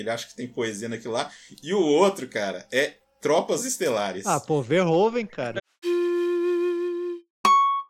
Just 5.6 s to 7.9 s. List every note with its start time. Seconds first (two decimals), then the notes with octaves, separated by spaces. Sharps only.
5.84 F4
7.45 C#6